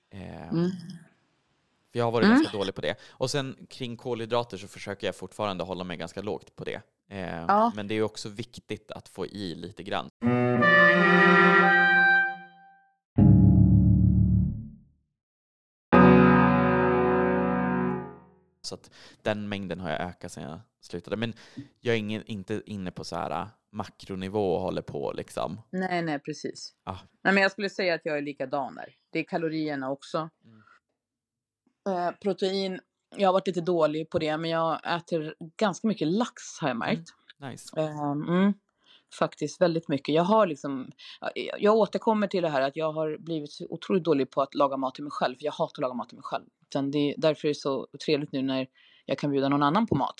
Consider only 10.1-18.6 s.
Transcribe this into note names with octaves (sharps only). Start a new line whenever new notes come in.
B2
F3 D5
G3
G5
D1 G#2 C#3
E2 C#3 F#3 D#6